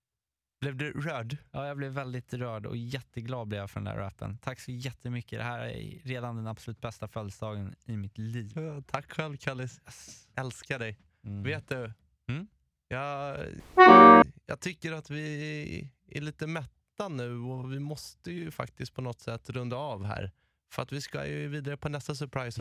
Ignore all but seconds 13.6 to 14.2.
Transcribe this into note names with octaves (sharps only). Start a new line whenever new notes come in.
F#4
A#2 F#3 A#3 D#4 G4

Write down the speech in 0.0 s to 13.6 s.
Blev du rörd? ja, jag blev väldigt rörd och jätteglad blev jag för den där rappen. Tack så jättemycket. Det här är redan den absolut bästa födelsedagen i mitt liv. Ja, tack själv Kallis. Älskar dig. Mm. Vet du? Mm? Jag,